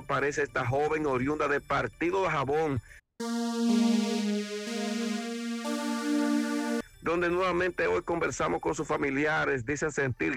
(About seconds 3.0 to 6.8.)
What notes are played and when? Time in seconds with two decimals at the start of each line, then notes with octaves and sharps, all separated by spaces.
3.20 A#3
3.69 G#3
4.67 A#3
5.64 D4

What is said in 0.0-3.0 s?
aparece esta joven oriunda de Partido de Jabón,